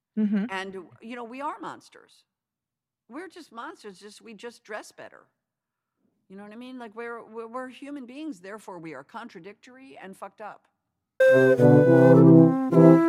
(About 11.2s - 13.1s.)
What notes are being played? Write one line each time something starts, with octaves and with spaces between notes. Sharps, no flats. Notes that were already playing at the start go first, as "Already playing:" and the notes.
Already playing: C5
C3
B2 D3 B4
C3 E3
A4
G4
C4
C3 E3 E4 F4